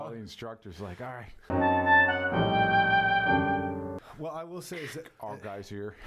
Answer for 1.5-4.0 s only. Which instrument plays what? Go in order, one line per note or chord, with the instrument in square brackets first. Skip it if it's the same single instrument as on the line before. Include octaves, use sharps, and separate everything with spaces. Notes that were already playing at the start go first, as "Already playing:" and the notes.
Already playing: [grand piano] F#2 F#3 C4 D#4
[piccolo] A5
A5
F#5
[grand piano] A#1 A2 G3 C4 D#4 [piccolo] G5
[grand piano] F#2 D3 G3 D4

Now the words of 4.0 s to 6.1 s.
Well, I will say, is that all guys here.